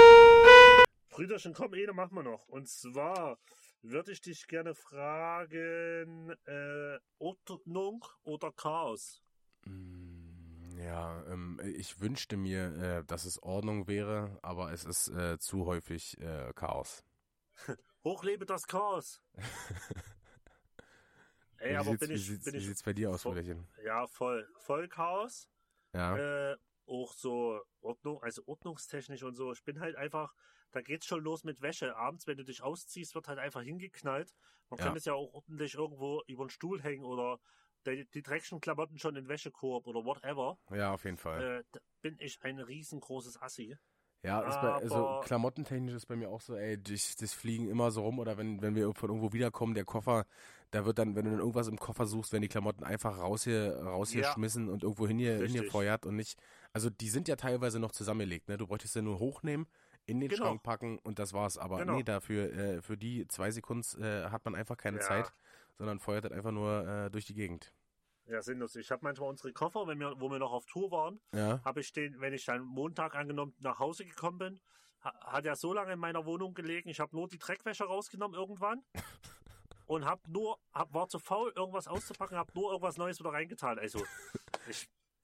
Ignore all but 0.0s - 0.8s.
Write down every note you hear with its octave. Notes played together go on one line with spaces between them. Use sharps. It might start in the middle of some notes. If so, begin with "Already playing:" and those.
Already playing: A#4
B4